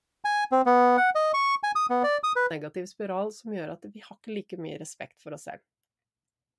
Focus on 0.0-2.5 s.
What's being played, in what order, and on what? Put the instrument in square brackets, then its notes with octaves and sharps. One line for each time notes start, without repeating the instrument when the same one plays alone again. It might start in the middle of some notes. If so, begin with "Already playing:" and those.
[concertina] G#5
C4
B3
F#5
D#5
C#6
G#5
D#6
B3
D5
D#6
B4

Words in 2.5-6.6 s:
negativ spiral som gjør at vi har ikke like mye respekt for oss selv.